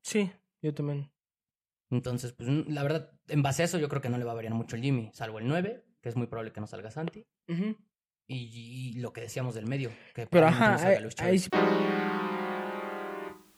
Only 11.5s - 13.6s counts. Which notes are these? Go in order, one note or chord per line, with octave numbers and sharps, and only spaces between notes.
F3 G3 G#3 D#4 F#4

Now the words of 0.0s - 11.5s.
Sí, yo también. Entonces, pues la verdad, en base a eso, yo creo que no le va a variar mucho el Jimmy, salvo el 9, que es muy probable que no salga Santi. Y, y lo que decíamos del medio, que Pero no ajá, salga ahí, ahí sí